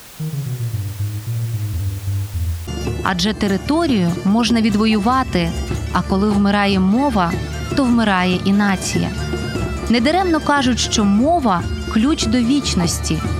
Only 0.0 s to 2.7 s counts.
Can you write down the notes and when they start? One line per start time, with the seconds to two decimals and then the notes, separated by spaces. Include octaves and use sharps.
0.19 D#3
0.33 C#3
0.46 B2
0.60 A#2
0.73 G2
0.99 G#2
1.27 A#2
1.53 G#2
1.72 E2
1.80 G2
2.07 G2
2.33 E2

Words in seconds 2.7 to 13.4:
Адже територію можна відвоювати, а коли вмирає мова, то вмирає і нація. Недаремно кажуть, що мова ключ до вічності,